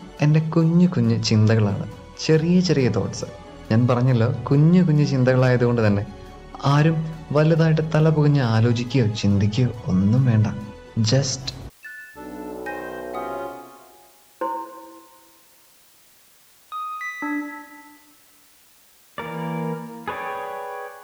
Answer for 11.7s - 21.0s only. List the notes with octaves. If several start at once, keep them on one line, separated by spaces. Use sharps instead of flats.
F#6 A6 E7
B1 D4 A4
D#3 C5 G#5 G6 A#6
C3 C#4 F4 E5 F#5 D#6
E4 C5 C6
D#6
B6
D4
E3 A#3 A#4 D5
G#4 B4 C#5 D5 G5